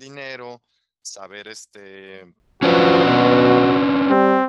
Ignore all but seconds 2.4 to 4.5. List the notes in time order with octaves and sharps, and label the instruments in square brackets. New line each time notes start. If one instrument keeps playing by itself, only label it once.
[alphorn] F3 [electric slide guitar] C#4 D4 B4 [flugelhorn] F#4
[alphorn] B2
[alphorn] G3 [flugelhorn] C4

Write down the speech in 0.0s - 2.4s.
dinero, saber este,